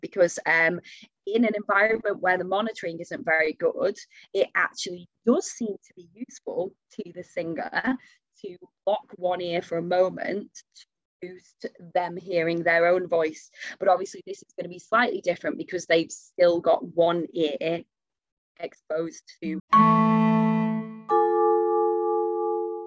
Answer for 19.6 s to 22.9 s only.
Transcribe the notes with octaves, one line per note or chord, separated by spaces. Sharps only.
E3 A3 C#6
F4 A4 G#5 D6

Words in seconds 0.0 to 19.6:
because um, in an environment where the monitoring isn't very good, it actually does seem to be useful to the singer to lock one ear for a moment boost them hearing their own voice. But obviously, this is going to be slightly different because they've still got one ear exposed to